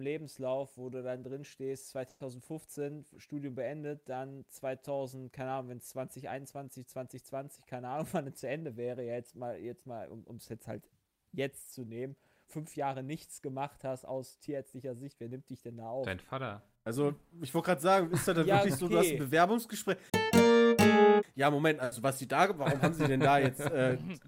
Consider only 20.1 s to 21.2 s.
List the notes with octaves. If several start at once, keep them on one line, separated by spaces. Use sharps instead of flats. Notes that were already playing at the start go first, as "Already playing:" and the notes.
A4
A#3 A#4 D5
G#3 A3 G#4